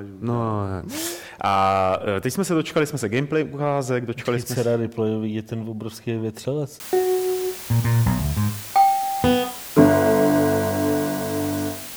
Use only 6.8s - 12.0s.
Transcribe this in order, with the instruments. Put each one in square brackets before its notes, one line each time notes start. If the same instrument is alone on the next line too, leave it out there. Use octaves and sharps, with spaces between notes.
[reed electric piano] F#4
[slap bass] A#2
A#2
B1
D2
G#2
[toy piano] G5
[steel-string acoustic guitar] B3
[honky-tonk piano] G1 D3